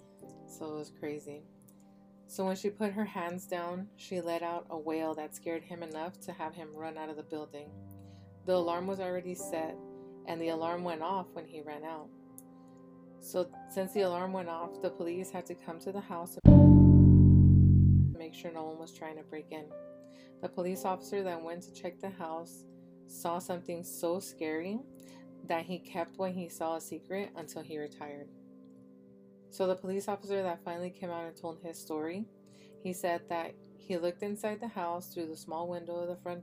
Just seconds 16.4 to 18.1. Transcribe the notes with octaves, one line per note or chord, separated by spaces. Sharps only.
F#1 D4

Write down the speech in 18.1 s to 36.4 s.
make sure no one was trying to break in. The police officer that went to check the house saw something so scary that he kept what he saw a secret until he retired. So the police officer that finally came out and told his story, he said that he looked inside the house through the small window of the front